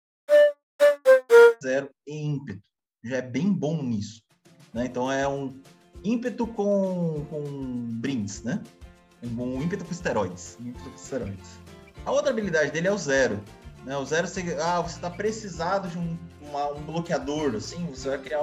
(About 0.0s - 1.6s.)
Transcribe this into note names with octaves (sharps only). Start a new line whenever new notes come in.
D5
D5
C5
A#4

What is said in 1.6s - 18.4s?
zero, e ímpeto. Já é bem bom nisso. Né? Então é um ímpeto com, com brindes, né? Um, ímpeto com esteroides. Um ímpeto com esteroides. A outra habilidade dele é o zero. Né? O zero, você, ah, você está precisado de um, uma, um bloqueador, assim, você vai criar